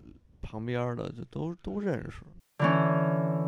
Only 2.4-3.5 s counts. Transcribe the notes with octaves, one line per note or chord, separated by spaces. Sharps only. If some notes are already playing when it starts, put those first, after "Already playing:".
D3 E3 C#4